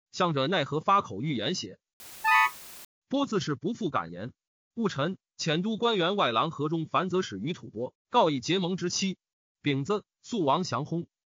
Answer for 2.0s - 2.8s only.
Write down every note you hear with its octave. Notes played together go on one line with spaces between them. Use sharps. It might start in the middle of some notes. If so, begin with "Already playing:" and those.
A5 B5 C#6 D#6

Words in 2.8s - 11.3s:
波自是不复敢言。戊辰，遣都官员外郎河中樊则使于吐蕃，告以结盟之期。丙子，肃王降薨。